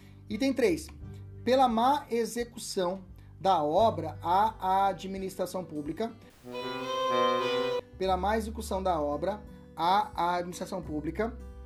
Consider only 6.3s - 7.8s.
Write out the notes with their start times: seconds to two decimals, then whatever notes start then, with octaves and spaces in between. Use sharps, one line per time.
6.43 B2
6.52 B4
6.62 C3
6.81 C5
7.10 B2
7.39 C3 B4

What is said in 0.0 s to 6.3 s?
Item 3. Pela má execução da obra à administração pública,